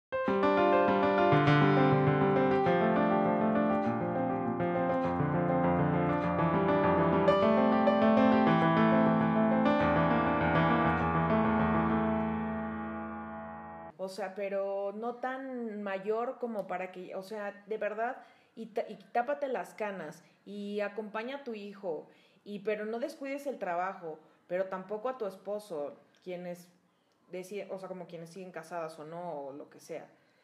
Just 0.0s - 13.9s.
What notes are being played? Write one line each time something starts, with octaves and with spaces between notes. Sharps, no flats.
C5
G3
D4
F4
C5
G3
D4
F4
D3
D3
G3
C4
D3
D3
G3
C4
G4
F3
A3
D4
G4
F3
A3
D4
G4
A#2
F3
C4
G4
A#2
F3
C4
C4
F2
D3
F3
C4
F2
D3
F3
D4
F2
E3
G3
D4
F2
E3
G3
D5
A3
C4
G4
D5
A3
C4
G4
E3
E3
A3
C4
E3
E3
A3
C4
D4
E2
E3
A#3
D4
E2
E3
A#3
E2
E2
E3
A3
E2
E2
E3
A3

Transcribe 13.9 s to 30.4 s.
O sea, pero no tan mayor como para que, o sea, de verdad, y, y tápate las canas, y acompaña a tu hijo, y pero no descuides el trabajo, pero tampoco a tu esposo, quienes deciden, o sea, como quienes siguen casadas o no, o lo que sea.